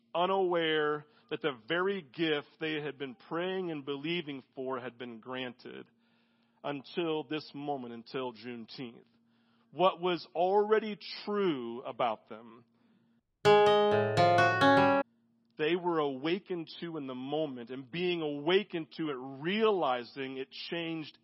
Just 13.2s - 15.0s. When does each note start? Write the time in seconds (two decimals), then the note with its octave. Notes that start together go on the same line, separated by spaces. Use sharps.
13.45 G#3
13.66 D#5
13.91 A2
14.17 F3
14.38 F#4
14.61 C#4
14.77 G3